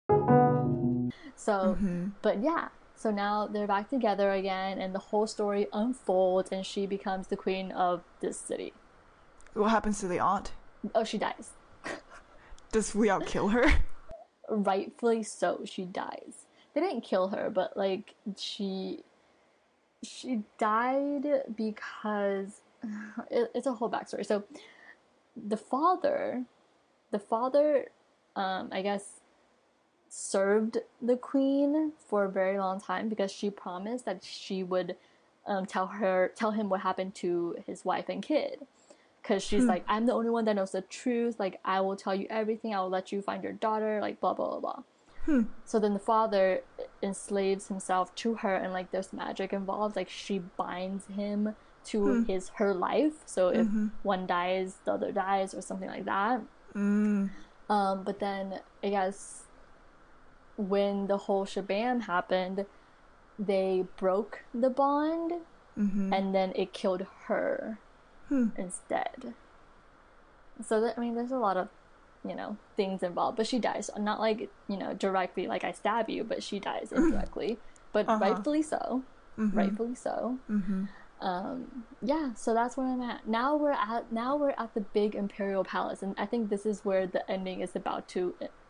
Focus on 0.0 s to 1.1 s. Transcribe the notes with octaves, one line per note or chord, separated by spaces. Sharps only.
D2 G#4
D3 B3
B2
C#2
B2